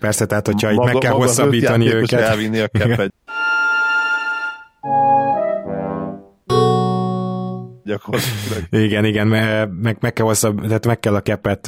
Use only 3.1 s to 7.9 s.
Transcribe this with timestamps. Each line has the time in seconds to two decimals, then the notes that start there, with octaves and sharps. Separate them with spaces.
3.32 A5 F6
4.84 A2 C#3 A#3 C#4 G#5
5.34 A#1 G3 E4 D#5 E5
5.65 E2 G2
6.50 B2 F#3 F#4 G#4 A4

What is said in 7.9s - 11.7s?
gyakorlatilag. igen, igen, meg, meg kell hosszabb, tehát meg kell a keppet